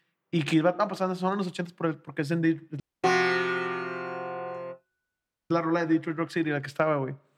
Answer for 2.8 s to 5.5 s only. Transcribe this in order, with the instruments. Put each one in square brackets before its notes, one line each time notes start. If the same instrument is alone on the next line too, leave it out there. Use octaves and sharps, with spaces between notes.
[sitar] C3 F3 [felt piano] F#4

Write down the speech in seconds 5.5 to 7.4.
la rola de Detroit Rock City la que estaba, güey.